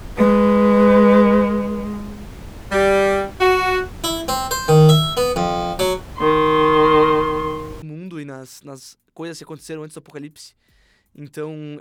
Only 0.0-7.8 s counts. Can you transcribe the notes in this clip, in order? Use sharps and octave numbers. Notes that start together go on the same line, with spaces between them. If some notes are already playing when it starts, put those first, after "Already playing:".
G#3 B4
G3
F#4
E4
C4
C5
D#3
E5
B3
F2
F#3
D#3 C6